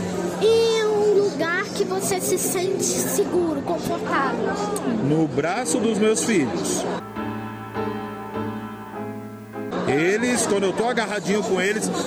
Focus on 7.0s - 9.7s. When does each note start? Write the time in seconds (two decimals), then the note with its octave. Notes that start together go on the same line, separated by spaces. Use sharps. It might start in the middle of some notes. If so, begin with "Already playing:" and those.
Already playing: A1 A2 G#3 A4
7.16 A1 A2 G#3 D4 A4
7.75 A1 A2 G#3 D4 A4
8.34 A1 A2 G#3 D4 A4
8.93 A2 G#3 C4 E4 G#4
9.53 A2 G#3 C4 E4 G#4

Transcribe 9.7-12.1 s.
Eles, quando eu tô agarradinho com eles,